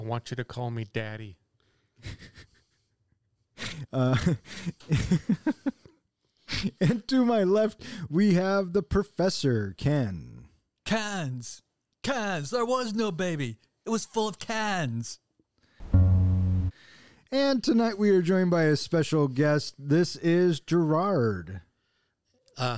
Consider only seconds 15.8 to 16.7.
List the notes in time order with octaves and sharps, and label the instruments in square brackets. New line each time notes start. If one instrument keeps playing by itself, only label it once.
[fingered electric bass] F#2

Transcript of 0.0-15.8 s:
want you to call me daddy. Uh, And to my left we have the Professor, Ken. Cans. Cans. There was no baby. It was full of cans.